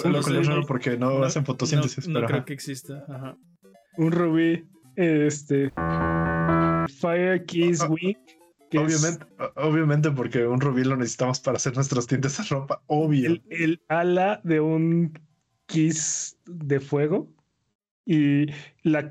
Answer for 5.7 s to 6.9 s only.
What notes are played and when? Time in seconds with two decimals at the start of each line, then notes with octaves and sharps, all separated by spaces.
5.77 E2
6.01 E2
6.25 E2
6.48 E4